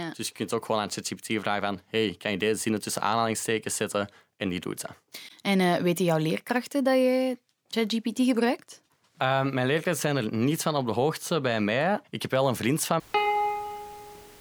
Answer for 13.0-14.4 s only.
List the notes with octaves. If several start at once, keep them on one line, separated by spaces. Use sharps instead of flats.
G#4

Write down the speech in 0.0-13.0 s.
Dus je kunt ook gewoon aan ChatGPT vragen van hey, kan je deze zinnen tussen aanhalingstekens zetten? En die doet dat. En uh, weten jouw leerkrachten dat je ChatGPT gebruikt? Um, mijn leerkrachten zijn er niet van op de hoogte bij mij. Ik heb wel een vriend van